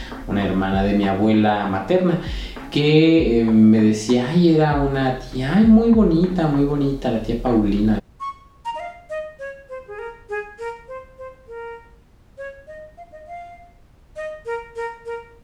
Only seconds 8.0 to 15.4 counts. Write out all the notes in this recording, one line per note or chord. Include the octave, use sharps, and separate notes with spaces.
C#6
A#5
D#5
F5
D#5
C#5
C5
G#4
A#4
G#4
A#4
C5
C5
A#4
C#5
D#5
F5
D#5
F5
D#5
A#4
A#4
A#4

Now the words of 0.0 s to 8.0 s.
una hermana de mi abuela materna que eh, me decía, ay, era una tía muy bonita, muy bonita, la tía Paulina